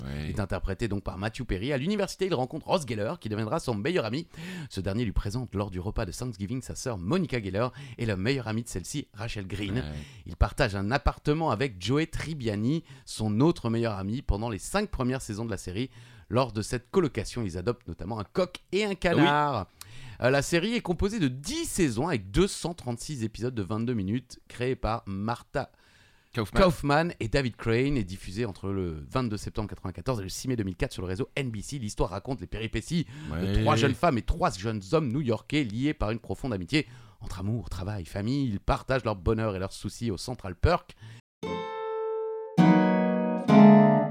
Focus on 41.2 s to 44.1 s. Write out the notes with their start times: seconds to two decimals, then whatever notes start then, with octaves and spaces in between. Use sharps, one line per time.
41.43 A4 C5
42.57 F#3 A#3 D#4 B4 C#5
43.48 D3 G#3 A#3 G#4 D5 E5